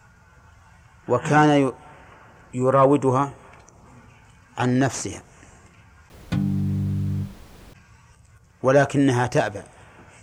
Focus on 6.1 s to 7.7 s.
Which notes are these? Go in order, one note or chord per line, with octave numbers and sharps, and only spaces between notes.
G2 D3